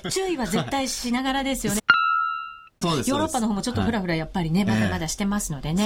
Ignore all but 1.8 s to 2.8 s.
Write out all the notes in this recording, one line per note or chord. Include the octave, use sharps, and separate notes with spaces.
E6 F6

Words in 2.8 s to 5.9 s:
ヨーロッパの方もちょっとふらふらやっぱりね、まだまだしてますのでね。